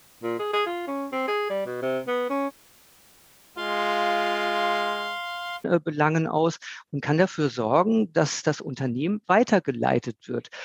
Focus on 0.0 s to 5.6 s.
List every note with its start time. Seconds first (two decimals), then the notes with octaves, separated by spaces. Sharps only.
0.23 A#2
0.39 G#4
0.53 G#4
0.66 F4
0.87 C#4
1.12 C4
1.28 G#4
1.49 G3
1.66 B2
1.82 C3
2.07 B3
2.30 C#4
3.57 G#3 F4 F5 C6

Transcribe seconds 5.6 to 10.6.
äh, Belangen aus und kann dafür sorgen, dass das Unternehmen weitergeleitet wird.